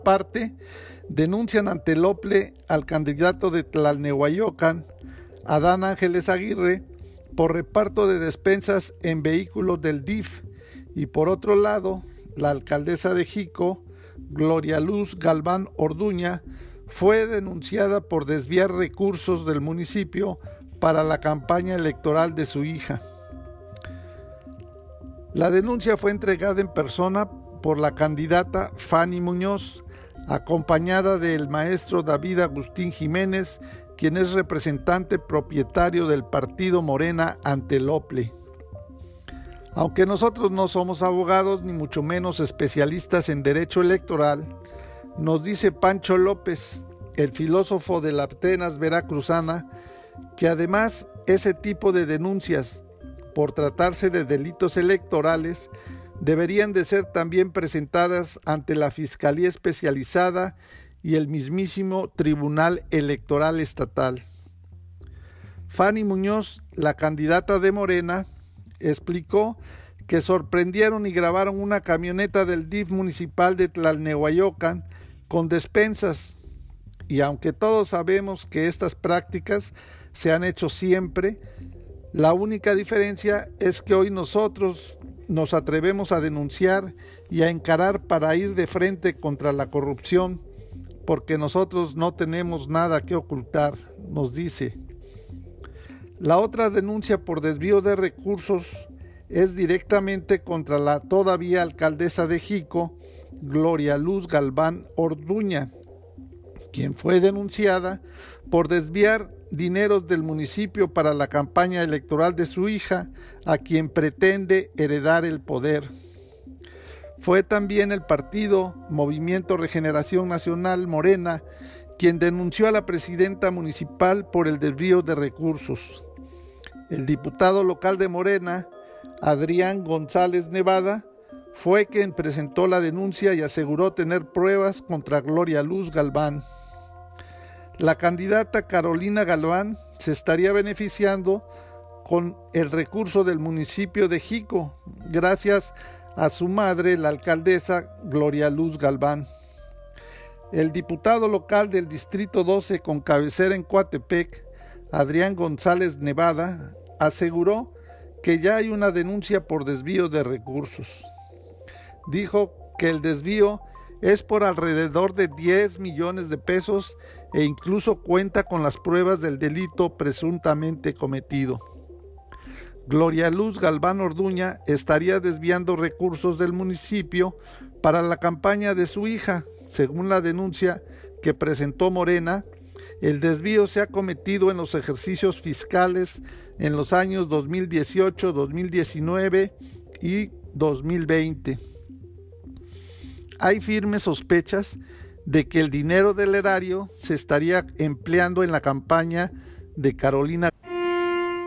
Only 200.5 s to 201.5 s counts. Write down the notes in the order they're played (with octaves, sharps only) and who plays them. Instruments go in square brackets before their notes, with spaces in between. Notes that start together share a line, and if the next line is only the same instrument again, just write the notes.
[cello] F4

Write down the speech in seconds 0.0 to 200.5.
parte, denuncian ante el OPLE al candidato de Tlalnehuayocan, Adán Ángeles Aguirre, por reparto de despensas en vehículos del DIF, y por otro lado, la alcaldesa de Jico, Gloria Luz Galván Orduña, fue denunciada por desviar recursos del municipio para la campaña electoral de su hija. La denuncia fue entregada en persona por la candidata Fanny Muñoz, acompañada del maestro David Agustín Jiménez, quien es representante propietario del partido Morena ante el OPLE. Aunque nosotros no somos abogados ni mucho menos especialistas en derecho electoral, nos dice Pancho López, el filósofo de la Atenas veracruzana, que además ese tipo de denuncias por tratarse de delitos electorales deberían de ser también presentadas ante la Fiscalía Especializada y el mismísimo Tribunal Electoral Estatal. Fanny Muñoz, la candidata de Morena, explicó que sorprendieron y grabaron una camioneta del DIF municipal de Tlalnehuayocan con despensas. Y aunque todos sabemos que estas prácticas se han hecho siempre. La única diferencia es que hoy nosotros nos atrevemos a denunciar y a encarar para ir de frente contra la corrupción, porque nosotros no tenemos nada que ocultar, nos dice. La otra denuncia por desvío de recursos es directamente contra la todavía alcaldesa de Jico, Gloria Luz Galván Orduña, quien fue denunciada por desviar dineros del municipio para la campaña electoral de su hija, a quien pretende heredar el poder. Fue también el partido Movimiento Regeneración Nacional Morena quien denunció a la presidenta municipal por el desvío de recursos. El diputado local de Morena, Adrián González Nevada, fue quien presentó la denuncia y aseguró tener pruebas contra Gloria Luz Galván. La candidata Carolina Galván se estaría beneficiando con el recurso del municipio de Jico, gracias a su madre, la alcaldesa Gloria Luz Galván. El diputado local del Distrito 12 con cabecera en Coatepec, Adrián González Nevada, aseguró que ya hay una denuncia por desvío de recursos. Dijo que el desvío es por alrededor de 10 millones de pesos e incluso cuenta con las pruebas del delito presuntamente cometido. Gloria Luz Galván Orduña estaría desviando recursos del municipio para la campaña de su hija, según la denuncia que presentó Morena, El desvío se ha cometido en los ejercicios fiscales en los años 2018, 2019 y 2020. Hay firmes sospechas de que el dinero del erario se estaría empleando en la campaña de Carolina